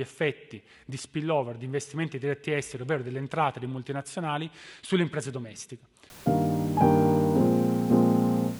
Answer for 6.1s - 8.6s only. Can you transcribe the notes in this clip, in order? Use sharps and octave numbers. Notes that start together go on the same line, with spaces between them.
G2 D#3 A#3 F5
G#5
G2 D#3 A#3 G5
A#2 F3 G#3 C4
A#2 F3 G#3 C4